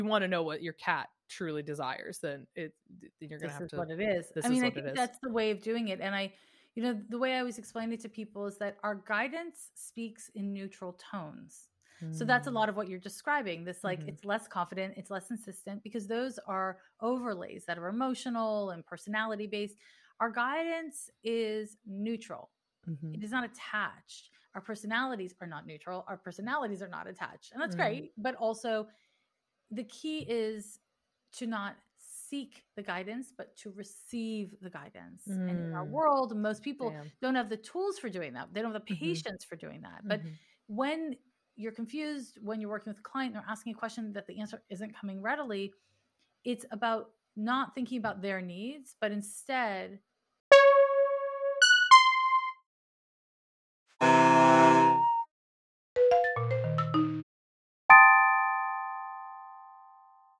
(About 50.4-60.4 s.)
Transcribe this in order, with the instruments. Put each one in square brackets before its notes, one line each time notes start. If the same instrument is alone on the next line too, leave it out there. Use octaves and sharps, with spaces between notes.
[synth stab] C#5
F#6
C6
[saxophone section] C3 E3 [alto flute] A#5
[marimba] B4
F5
A6
A#2
C5
D#3
E6
D#4
[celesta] G5 A5 C6 D#6 A6 D7